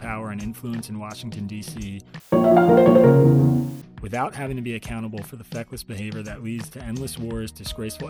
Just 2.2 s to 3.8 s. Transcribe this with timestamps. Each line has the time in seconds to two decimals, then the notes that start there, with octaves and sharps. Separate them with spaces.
2.32 A#1 C#5
2.44 E5
2.51 F3
2.57 F5
2.68 A#1 A#4
2.77 C5
2.86 A#1 C#5
2.95 C5
3.03 C#3 A#4
3.22 E2
3.39 E2